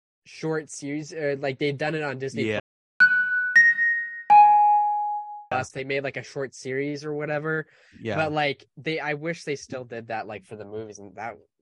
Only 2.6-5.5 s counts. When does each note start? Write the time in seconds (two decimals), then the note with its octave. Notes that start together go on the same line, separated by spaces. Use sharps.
3.00 F#6
3.56 A#6
4.30 G#5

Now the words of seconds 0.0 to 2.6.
short series like they've done it on Disney yeah.